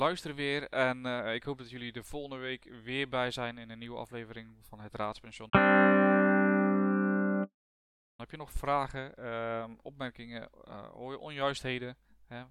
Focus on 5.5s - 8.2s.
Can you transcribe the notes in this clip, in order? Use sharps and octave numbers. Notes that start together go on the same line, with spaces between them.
G3 C4 D4